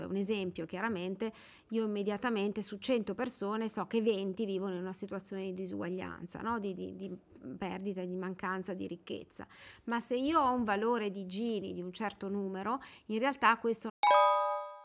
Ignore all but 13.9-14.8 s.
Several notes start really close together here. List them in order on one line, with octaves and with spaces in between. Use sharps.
G#5 B5 D5 D#6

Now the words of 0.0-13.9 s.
è un esempio chiaramente, io immediatamente su 100 persone so che 20 vivono in una situazione di disuguaglianza, no? di, di, di perdita, di mancanza di ricchezza. Ma se io ho un valore di Gini di un certo numero, in realtà questo